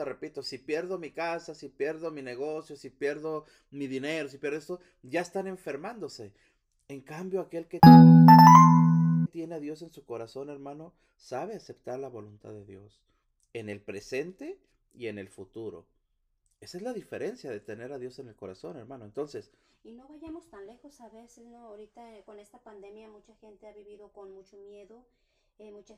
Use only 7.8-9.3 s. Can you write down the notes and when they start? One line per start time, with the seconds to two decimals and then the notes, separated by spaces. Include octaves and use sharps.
7.83 E3 B3 G#5
8.28 A5
8.39 A5
8.47 B5
8.55 C6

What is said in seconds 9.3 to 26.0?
tiene a Dios en su corazón, hermano, sabe aceptar la voluntad de Dios en el presente y en el futuro. Esa es la diferencia de tener a Dios en el corazón, hermano. Entonces... Y no vayamos tan lejos a veces, ¿no? Ahorita eh, con esta pandemia mucha gente ha vivido con mucho miedo, eh, mucha